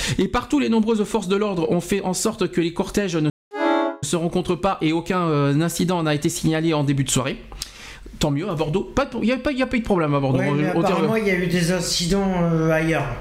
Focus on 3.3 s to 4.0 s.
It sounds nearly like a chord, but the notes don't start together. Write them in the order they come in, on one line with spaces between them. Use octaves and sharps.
G#4 D4 E4 C#4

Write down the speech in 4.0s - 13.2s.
se rencontrent pas et aucun euh, incident n'a été signalé en début de soirée. Tant mieux à Bordeaux. Pas Il n'y a, a pas eu de problème à Bordeaux. Ouais, mais apparemment, il y a eu des incidents euh, ailleurs.